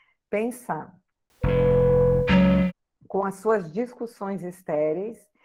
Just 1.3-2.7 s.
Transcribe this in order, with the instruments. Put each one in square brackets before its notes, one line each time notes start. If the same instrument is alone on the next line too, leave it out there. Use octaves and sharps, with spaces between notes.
[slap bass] F1 G#2 [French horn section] B4
[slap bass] C#2 [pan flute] F#3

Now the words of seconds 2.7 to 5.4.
com as suas discussões estéreis.